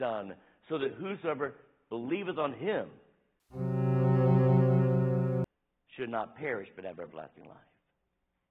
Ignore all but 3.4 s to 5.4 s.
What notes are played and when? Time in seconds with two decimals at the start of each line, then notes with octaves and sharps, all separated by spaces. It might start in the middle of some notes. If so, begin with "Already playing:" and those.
3.55 C3 F#3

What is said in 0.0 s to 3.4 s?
done, so that whosoever believeth on him